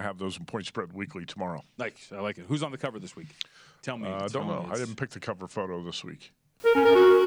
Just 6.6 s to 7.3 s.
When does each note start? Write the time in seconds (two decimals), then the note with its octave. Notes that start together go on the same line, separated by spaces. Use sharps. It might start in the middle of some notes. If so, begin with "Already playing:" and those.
6.65 A#4
6.75 C#4
6.85 A#4
6.95 F#4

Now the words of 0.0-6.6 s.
to have those in Point Spread Weekly tomorrow. Nice. I like it. Who's on the cover this week? Tell me. I Tell don't know. I didn't pick the cover photo this week.